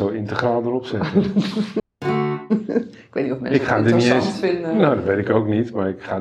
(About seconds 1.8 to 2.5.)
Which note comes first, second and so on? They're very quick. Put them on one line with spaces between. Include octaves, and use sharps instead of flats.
D3 F#4 A3